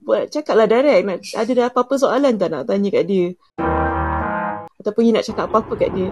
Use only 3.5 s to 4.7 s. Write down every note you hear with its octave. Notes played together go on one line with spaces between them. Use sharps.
D#2 D#3 E3 G3 C4
D#2 D#3 G3
G#2 F3 G#3